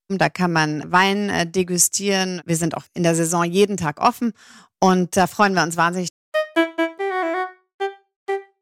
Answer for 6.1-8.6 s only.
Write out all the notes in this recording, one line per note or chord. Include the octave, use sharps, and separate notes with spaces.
D#5
E4
E4
G4
F#4
E4
F#4
G4
G4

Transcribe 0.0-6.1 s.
Da kann man Wein äh, degustieren. Wir sind auch in der Saison jeden Tag offen und da freuen wir uns wahnsinnig.